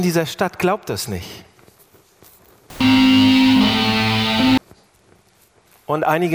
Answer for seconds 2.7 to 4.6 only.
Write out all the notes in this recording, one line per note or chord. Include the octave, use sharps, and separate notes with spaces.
G#2 C4
G#3
A2 A3
C4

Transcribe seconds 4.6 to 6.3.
Und einige